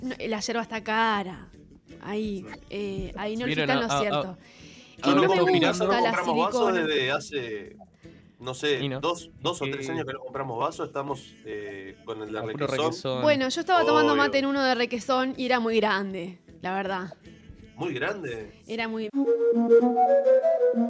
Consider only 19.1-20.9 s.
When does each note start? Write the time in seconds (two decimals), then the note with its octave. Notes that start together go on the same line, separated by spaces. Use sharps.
19.14 C#4
19.26 A#4
19.38 A#4
19.54 A#3
19.69 A#4
19.81 B3
19.95 F#5
20.07 C#5
20.24 C5
20.42 E5
20.59 B4
20.75 A#3